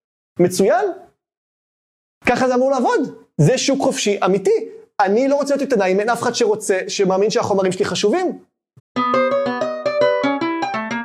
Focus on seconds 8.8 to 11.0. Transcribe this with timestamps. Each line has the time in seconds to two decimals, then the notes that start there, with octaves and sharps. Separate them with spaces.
8.96 B3
9.14 C5
9.31 C#5
9.46 B3
9.61 D#5
9.86 D5
10.01 B4
10.23 C#4
10.41 E4
10.62 G5
10.74 A3
10.91 A#3